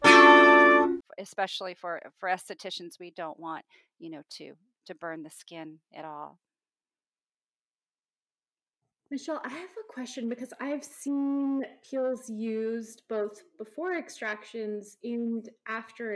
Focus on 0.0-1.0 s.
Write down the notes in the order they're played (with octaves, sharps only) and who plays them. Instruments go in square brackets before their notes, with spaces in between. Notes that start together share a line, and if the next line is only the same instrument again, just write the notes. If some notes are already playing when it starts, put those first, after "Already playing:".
[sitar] A3 D4 A4 [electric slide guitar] C#4 F4 F#4 [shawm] D5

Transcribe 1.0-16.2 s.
especially for, for estheticians. We don't want, you know, to to burn the skin at all. Michelle, I have a question because I've seen peels used both before extractions and after